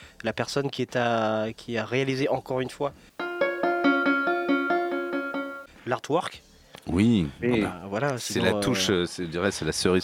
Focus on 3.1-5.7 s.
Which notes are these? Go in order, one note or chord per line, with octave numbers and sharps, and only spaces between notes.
F4
C#5
F4
C#4
C#4
F4
C#4
F4
C#4
C#4
C#4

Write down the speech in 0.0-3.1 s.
la personne qui, est à, qui a réalisé encore une fois